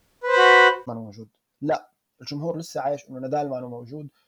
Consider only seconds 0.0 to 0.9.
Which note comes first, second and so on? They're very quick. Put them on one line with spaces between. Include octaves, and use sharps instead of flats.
B4 C5 B5 F#4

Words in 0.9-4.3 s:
ما موجود. لا الجمهور لسه عايش إنه نادال ما موجود